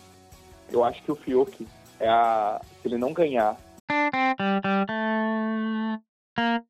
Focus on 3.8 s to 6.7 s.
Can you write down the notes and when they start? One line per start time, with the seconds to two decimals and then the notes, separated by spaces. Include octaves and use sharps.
3.90 D4
4.13 C4
4.40 G3
4.64 G3
4.89 A3
6.38 A#3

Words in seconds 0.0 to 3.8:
Eu acho que o Fiuk é a. Se ele não ganhar